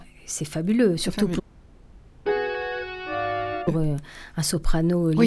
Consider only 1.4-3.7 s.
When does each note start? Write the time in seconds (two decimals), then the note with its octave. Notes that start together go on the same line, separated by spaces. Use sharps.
2.26 F#4 G#4 B4 F#5 G#6
3.08 G#2 D5 F5